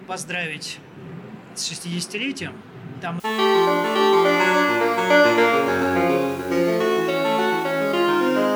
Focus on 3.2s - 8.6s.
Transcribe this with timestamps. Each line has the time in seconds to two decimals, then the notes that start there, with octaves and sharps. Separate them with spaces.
3.25 A3
3.38 G4
3.53 F3
3.67 D4
3.82 A3
3.96 G4
4.10 F3
4.24 D4
4.39 F#3
4.52 D4
4.66 A#2
4.81 A#3
4.95 F#3
5.09 D4
5.23 A#2
5.38 A#3
5.52 C#3
5.66 F#2
5.80 F#2
5.94 F3
6.08 C#3
6.23 F#2
6.37 F#2
6.51 F3
6.65 A3
6.80 F#4
6.94 E3
7.07 C#4
7.22 A3
7.36 F#4
7.50 E3
7.64 C#4
7.79 G#3
7.92 F4
8.07 D#3
8.21 C4
8.35 G#3